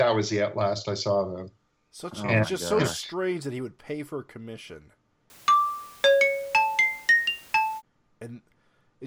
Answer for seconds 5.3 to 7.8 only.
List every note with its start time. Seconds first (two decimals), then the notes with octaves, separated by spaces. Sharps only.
5.48 D6
6.04 C#5
6.21 C#7
6.55 A5
6.79 C7
7.09 A#6
7.27 F7
7.54 A5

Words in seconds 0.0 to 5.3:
that was the at last I saw of him. Such Oh it's my just so strange that he would pay for a commission,